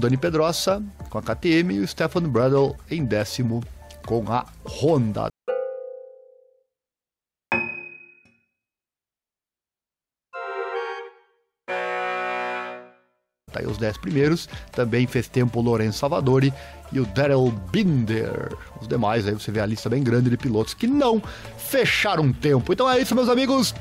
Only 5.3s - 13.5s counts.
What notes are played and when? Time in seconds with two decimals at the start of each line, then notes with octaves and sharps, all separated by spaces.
5.48 A4 B4 C5 F5 G5
7.52 D#7
10.34 G4 A#4 C5 F5 E6
10.75 G#5 C#6 G6
11.68 B2 F#3